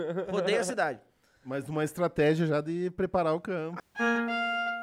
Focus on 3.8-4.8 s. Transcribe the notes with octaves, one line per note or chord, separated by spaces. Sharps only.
A#3 G#5
F5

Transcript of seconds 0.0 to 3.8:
Rodei a cidade. Mas uma estratégia já de preparar o campo.